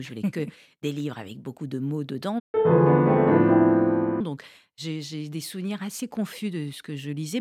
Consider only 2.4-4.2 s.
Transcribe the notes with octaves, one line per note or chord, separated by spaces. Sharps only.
A4
E2 D3 F3 G#4 B4
B3 D4
A3 C4
A2 F3 B3 D4
C4 E4